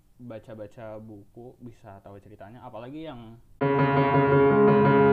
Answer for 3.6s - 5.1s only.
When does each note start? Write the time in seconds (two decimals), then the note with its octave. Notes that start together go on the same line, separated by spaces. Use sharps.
3.61 C#3
3.79 C#3
3.97 C#3
4.14 C#3
4.32 C#3
4.50 G#3
4.68 C#3
4.85 C#3